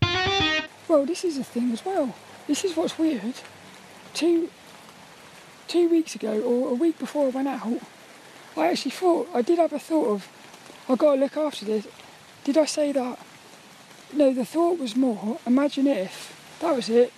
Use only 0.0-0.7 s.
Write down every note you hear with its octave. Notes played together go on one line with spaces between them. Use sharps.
F4
F#4
G4
D#4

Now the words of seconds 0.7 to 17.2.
well, this is a thing as well. This is what's weird. Two two weeks ago, or a week before I went out, I actually thought I did have a thought of I've got to look after this. Did I say that? No, the thought was more imagine if that was it.